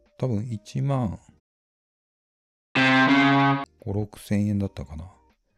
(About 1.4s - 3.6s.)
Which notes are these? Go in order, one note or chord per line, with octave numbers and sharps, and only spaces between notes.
C3
C#3